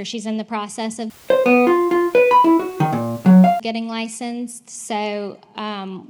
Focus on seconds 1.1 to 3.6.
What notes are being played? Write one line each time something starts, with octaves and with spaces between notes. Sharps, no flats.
C5
B3
F4
F4
B4
B5
E4
F#4
D#3
A#2
F#3
F5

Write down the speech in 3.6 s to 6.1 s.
getting licensed. So um,